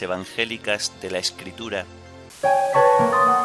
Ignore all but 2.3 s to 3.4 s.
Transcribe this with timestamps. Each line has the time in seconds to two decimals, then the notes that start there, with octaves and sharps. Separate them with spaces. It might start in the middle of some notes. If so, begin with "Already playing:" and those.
2.43 C#5 G5 G#5
2.73 B4 C#5 A5 C#6 A#6 B6
2.99 A#3
3.12 C6 D#6 A6
3.27 F#5